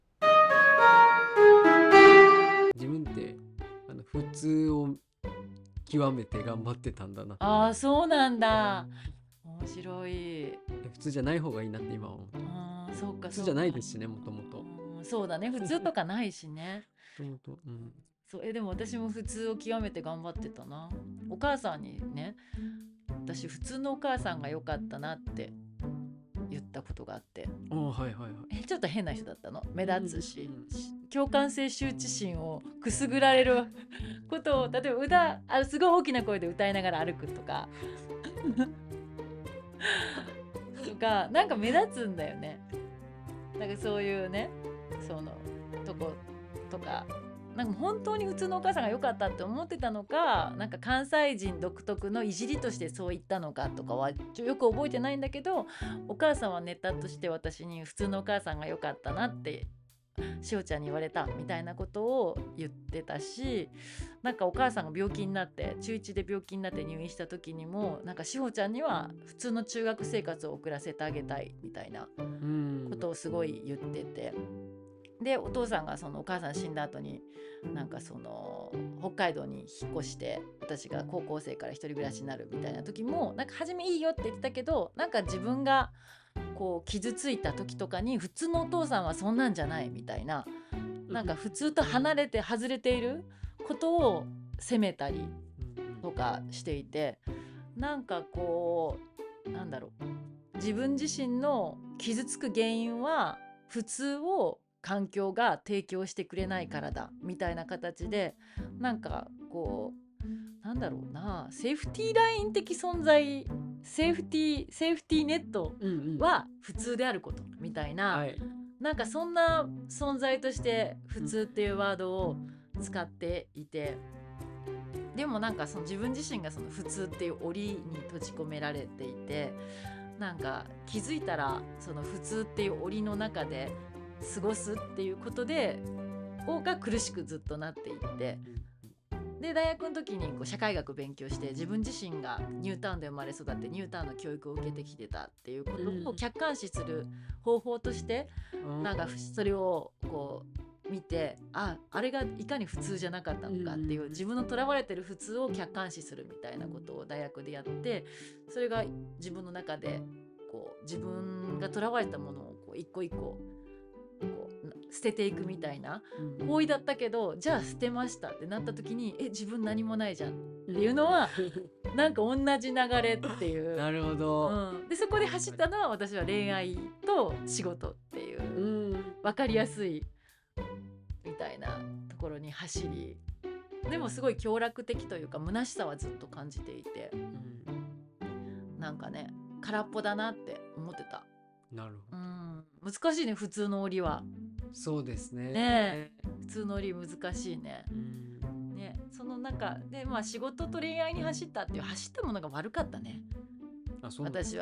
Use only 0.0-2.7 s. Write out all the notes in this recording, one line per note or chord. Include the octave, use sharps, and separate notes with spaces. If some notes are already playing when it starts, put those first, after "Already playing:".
D#5
C#5
A#4
G#4
E4
G4